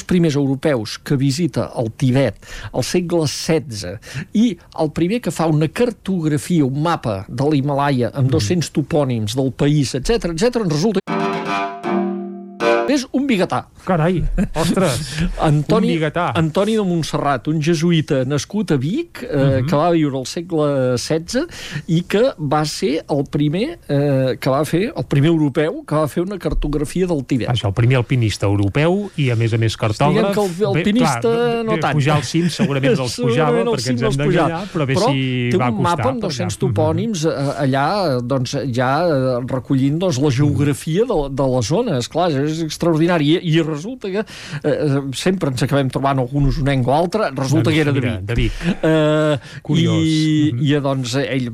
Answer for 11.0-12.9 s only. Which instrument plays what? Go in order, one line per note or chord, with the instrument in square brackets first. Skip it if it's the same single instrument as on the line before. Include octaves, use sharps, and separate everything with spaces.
[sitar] G2 [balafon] F3 A3 D4 G4
[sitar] G2
F2
G2
[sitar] G2 [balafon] G3 A#3 F4
[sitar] G2 [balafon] A#3 F4 A#4 D5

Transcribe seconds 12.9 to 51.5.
que és un biguetà. Carai, ostres, Antoni, un biguetà. Antoni de Montserrat, un jesuïta nascut a Vic, eh, uh -huh. que va viure al segle XVI i que va ser el primer eh, que va fer, el primer europeu que va fer una cartografia del Tibet. Això, el primer alpinista europeu i a més a més cartògraf. Diguem que el alpinista bé, clar, no tant. Pujar al cim segurament els pujava perquè ens hem d'enganyar, però bé però si té va un costar. mapa amb 200 topònims eh, allà doncs, ja eh, recollint doncs, la geografia de, de la zona, és clar, és extraordinari i, i resulta que eh, sempre ens acabem trobant algun usonenc o altre, resulta Doncs que era de Vic. de Vic. Eh, Curiós. I, i doncs ell